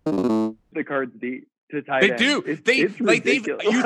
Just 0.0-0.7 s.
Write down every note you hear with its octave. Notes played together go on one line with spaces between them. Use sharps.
D#3
G2
F#2
B2
A2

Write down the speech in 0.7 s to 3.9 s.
the cards deep to tight They ends. do. It's, they it's like they you